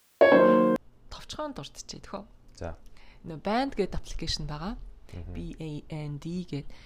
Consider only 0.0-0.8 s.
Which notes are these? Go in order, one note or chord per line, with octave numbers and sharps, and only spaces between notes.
C#5
D#3 F#3 A#3 C5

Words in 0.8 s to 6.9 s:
товчхон дурдчихээ тэхөө. За. Нөө band гэдэг аппликейшн байгаа. B A N D гэд